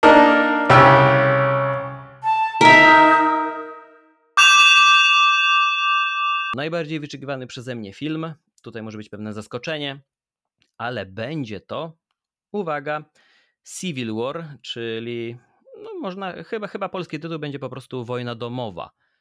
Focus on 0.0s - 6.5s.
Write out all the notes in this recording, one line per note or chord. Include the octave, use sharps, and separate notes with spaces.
A#3 D4 D#4 A#4
C2 C#3 C#4 G4 E6
A5
D#4 A#4 E5
D6 G6 E7 F7